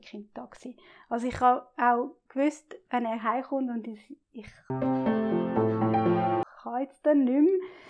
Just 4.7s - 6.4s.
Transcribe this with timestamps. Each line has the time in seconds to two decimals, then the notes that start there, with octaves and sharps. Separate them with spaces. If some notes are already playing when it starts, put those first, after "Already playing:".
Already playing: C3
4.82 C4
5.06 A3
5.32 F3
5.56 A2 A4
5.81 A2
5.94 G5
6.06 F3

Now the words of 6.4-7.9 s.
kann jetzt dann nicht mehr,